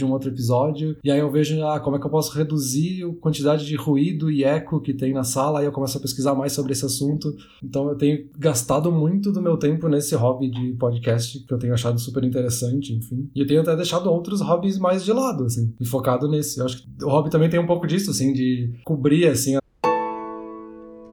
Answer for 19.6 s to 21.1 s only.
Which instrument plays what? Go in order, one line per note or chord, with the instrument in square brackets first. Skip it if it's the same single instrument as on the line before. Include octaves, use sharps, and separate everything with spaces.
[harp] A3 E4 [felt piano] B4 C#6 [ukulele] A5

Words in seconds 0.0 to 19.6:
um outro episódio, e aí eu vejo, ah, como é que eu posso reduzir a quantidade de ruído e eco que tem na sala, aí eu começo a pesquisar mais sobre esse assunto. Então eu tenho gastado muito do meu tempo nesse hobby de podcast que eu tenho achado super interessante, enfim. E eu tenho até deixado outros hobbies mais de lado, assim, e focado nesse. Eu acho que o hobby também tem um pouco disso, assim, de cobrir, assim, a